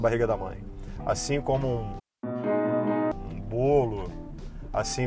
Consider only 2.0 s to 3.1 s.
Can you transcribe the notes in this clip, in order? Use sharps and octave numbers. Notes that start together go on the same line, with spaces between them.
B2
G#3 D#4
B2
G#3 D#4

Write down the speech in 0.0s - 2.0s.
barriga da mãe. Assim como